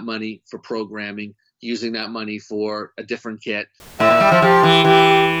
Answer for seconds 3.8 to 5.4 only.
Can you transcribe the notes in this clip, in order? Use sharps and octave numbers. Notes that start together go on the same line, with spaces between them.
A2 E5
A#2
G3
F3
F3 G4
E3
E3 G4